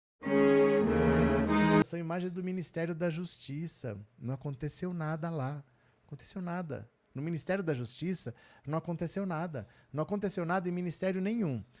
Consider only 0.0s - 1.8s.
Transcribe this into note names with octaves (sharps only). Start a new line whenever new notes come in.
D#3 G#3 C#4 G#4
D#2 C#3 E3 A3
E3 G#3 D#4